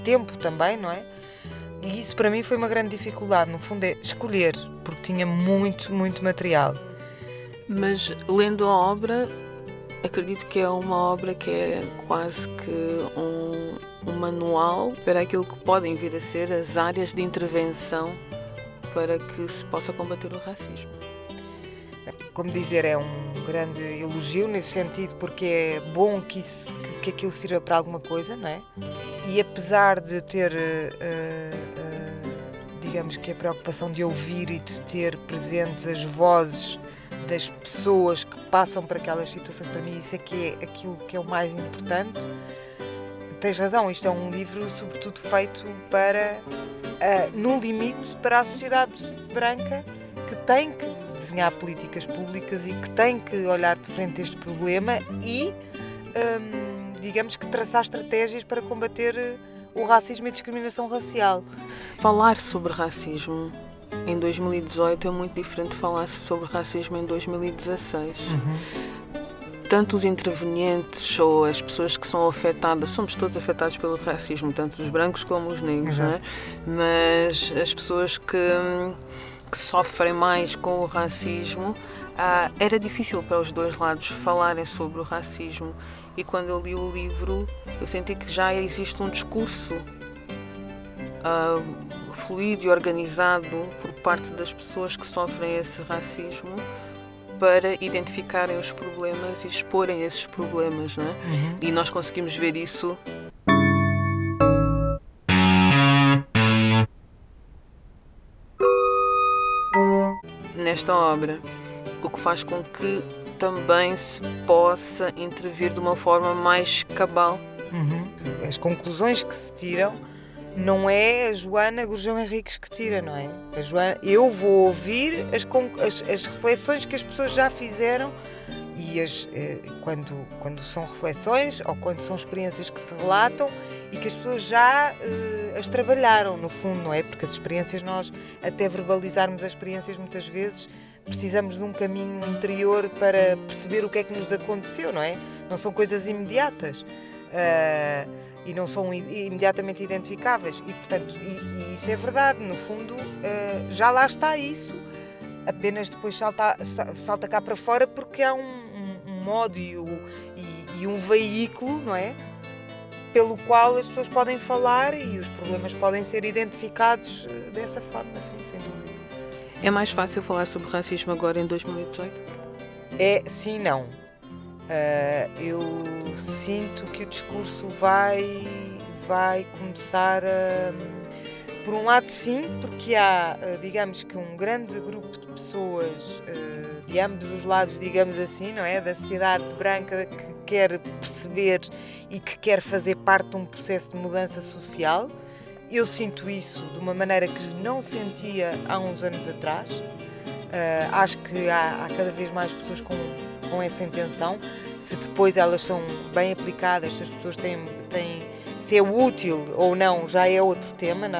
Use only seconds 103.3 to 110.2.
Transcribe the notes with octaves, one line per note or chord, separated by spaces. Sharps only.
G2 C#3 E4 C#6 A6 C#7
A1 D#3 C#4 C#5 E6
F#2
C#3
A2
G4 B4 C#6 D#6
G3 A#5 B6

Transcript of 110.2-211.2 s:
nesta obra, o que faz com que também se possa intervir de uma forma mais cabal. Uhum. As conclusões que se tiram não é a Joana Gurjão Henriques que tira, não é? A Joana, eu vou ouvir as, as, as reflexões que as pessoas já fizeram eh, quando, quando são reflexões ou quando são experiências que se relatam e que as pessoas já eh, as trabalharam, no fundo, não é? Porque as experiências, nós, até verbalizarmos as experiências, muitas vezes precisamos de um caminho interior para perceber o que é que nos aconteceu, não é? Não são coisas imediatas. Uh, e não são imediatamente identificáveis. E, portanto, e, e isso é verdade, no fundo, uh, já lá está isso, apenas depois salta, salta cá para fora porque há um, modo e, o, e, e um veículo, não é? Pelo qual as pessoas podem falar e os problemas podem ser identificados eh, dessa forma, sim, sem dúvida. É mais fácil falar sobre racismo agora em 2018? É, sim, não. Uh, eu sinto que o discurso vai, vai começar a. Por um lado, sim, porque há, eh, digamos que, um grande grupo de pessoas. De ambos os lados, digamos assim, não é? Da sociedade branca que quer perceber e que quer fazer parte de um processo de mudança social. Eu sinto isso de uma maneira que não sentia há uns anos atrás. Uh, acho que há, há, cada vez mais pessoas com, com essa intenção. Se depois elas são bem aplicadas, se as pessoas têm, têm se é útil ou não, já é outro tema, não?